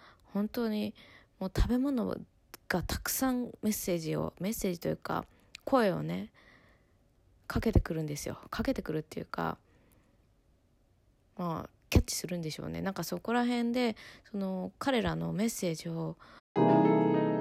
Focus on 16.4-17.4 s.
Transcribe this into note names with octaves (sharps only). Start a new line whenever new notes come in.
C3 E3 G3 A#3 D#4 G#4
A4
D#4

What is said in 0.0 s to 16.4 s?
本当にもう食べ物がたくさんメッセージを、メッセージというか声をね、かけてくるんですよ。かけてくるっていうか、まあ、キャッチするんでしょうね。なんかそこら辺で、その彼らのメッセージを